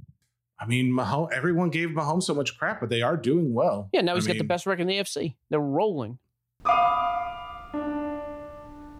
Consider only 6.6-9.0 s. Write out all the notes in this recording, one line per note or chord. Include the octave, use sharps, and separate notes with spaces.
F5 B5 D6 D#6
D4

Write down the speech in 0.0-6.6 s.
I mean, Mahomes, everyone gave Mahomes so much crap, but they are doing well. Yeah, now he's I got the best record in the AFC. They're rolling.